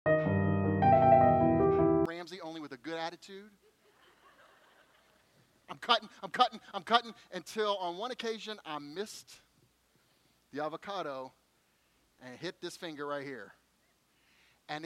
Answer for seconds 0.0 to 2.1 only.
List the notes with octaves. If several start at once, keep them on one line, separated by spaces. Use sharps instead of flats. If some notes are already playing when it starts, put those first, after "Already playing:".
D#3 D#5
G2
D#3
D#3
B2 G5
E5
B2 G5
E5
E2 D#5
E2 E4
D#3 G4
D#3 E4